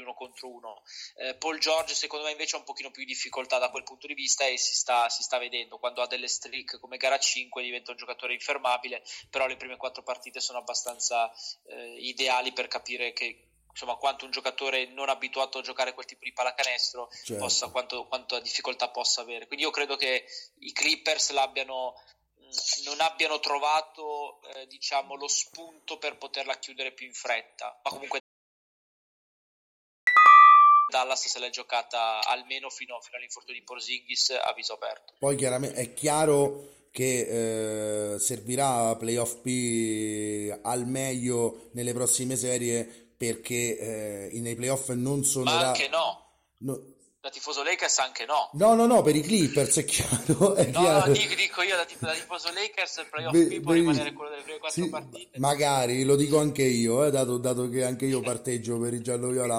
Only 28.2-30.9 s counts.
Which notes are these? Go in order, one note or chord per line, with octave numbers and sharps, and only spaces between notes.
B6
D#6
D6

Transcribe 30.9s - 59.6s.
Dallas se l'è giocata almeno fino, fino all'infortunio di Porzingis a viso aperto poi chiaramente è chiaro che eh, servirà playoff P al meglio nelle prossime serie perché eh, nei playoff non sono ma anche no No. Da tifoso Lakers anche no. No, no, no, per i Clippers è chiaro. È no, chiaro. no, dico, dico, io da, da tifoso Lakers il playoff Be, può rimanere quello delle prime quattro sì, partite. Magari, lo dico anche io, eh, dato, dato, che anche io parteggio per il giallo-viola,